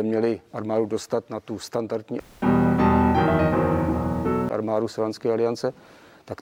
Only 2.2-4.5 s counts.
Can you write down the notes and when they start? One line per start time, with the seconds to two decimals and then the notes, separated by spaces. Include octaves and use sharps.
2.42 E1 E2 B2 G3
2.78 E1 E2 B2 G3 A5
3.15 F#1 E2 D#3 F#3 G5
3.28 E5
3.39 D#5
3.52 F#1 E2 D#3 F#3 C5
3.88 F#1 E2 B2 F#3
4.25 B2 F#3 A4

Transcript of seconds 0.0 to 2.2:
měly armádu dostat na tu standardní